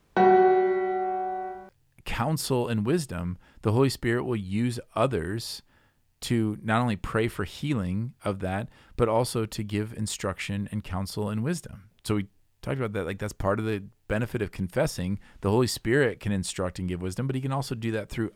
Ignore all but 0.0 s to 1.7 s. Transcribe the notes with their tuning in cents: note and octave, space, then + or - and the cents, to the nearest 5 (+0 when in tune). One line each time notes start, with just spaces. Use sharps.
G3 -15 F#4 +10